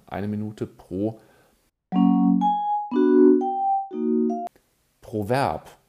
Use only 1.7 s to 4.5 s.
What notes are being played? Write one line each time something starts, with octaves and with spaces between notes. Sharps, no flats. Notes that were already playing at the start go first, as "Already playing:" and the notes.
F#3 A#3 C#4
G#5
B3 D4 F#4
G5
A#3 D#4 F#4
F5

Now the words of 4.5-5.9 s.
pro Verb.